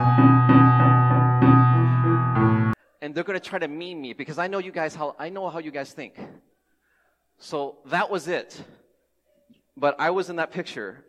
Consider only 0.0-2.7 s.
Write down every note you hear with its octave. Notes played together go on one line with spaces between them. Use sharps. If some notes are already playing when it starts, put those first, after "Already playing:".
Already playing: B2 G#5
B2
B2
B2
B2
B2
E3
E3
A2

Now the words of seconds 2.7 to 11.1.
and they're going to try to meme me because I know you guys how I know how you guys think. So that was it. But I was in that picture.